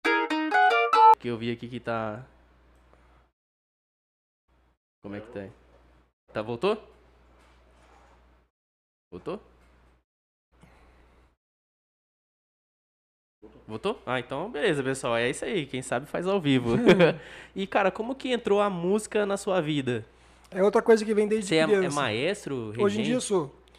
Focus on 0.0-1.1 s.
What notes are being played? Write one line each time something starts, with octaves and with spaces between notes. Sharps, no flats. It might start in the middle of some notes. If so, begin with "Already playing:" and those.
D#4 E4 G#4 A#4
D#4
G#4 F#5
A#4 D5 F5
A#4 A5 B5 E6